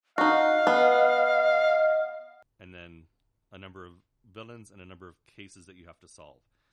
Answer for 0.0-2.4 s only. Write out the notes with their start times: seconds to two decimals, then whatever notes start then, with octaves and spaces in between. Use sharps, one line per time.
0.18 D#4 F#4 D#5 F5
0.67 B3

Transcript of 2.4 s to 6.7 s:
and then a number of villains and a number of cases that you have to solve.